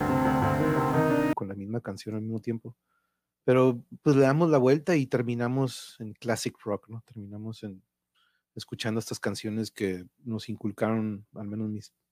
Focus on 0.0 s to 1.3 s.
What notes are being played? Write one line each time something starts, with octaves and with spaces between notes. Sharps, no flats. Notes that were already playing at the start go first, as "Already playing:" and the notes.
Already playing: D2 G2 C4
C3
D2
D2 C4
D#3
C3
D#3 D#4
D4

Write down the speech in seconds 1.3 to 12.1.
con la misma canción al mismo tiempo. Pero pues le damos la vuelta y terminamos en classic rock, ¿no? Terminamos en escuchando estas canciones que nos inculcaron, al menos mis,